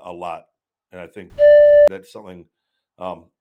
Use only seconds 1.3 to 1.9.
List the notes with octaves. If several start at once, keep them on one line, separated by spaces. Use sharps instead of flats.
D5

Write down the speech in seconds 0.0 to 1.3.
a lot, and I think